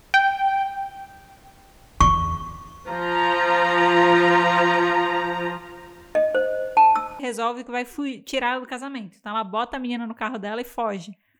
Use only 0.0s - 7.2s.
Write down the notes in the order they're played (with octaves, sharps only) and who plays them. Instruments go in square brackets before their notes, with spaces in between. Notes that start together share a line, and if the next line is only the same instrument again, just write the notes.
[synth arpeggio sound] G5
[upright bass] E2 [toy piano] C#6
[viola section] F3 A#5
[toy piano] D#5
C5
A5
E6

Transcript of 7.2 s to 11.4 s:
resolve que vai tirar ela do casamento. Então ela bota a menina no carro dela e foge.